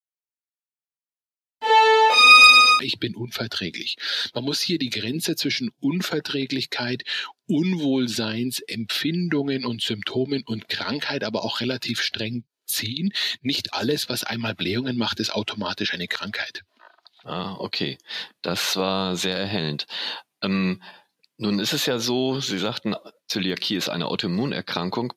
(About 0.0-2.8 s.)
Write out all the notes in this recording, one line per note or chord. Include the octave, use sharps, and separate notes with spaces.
A4
D#6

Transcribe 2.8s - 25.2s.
ich bin unverträglich. Man muss hier die Grenze zwischen Unverträglichkeit Unwohlseinsempfindungen und Symptomen und Krankheit aber auch relativ streng ziehen. Nicht alles, was einmal Blähungen macht, ist automatisch eine Krankheit. Ah, okay. Das war sehr erhellend. Ähm, nun ist es ja so, Sie sagten, Zöliakie ist eine Autoimmunerkrankung.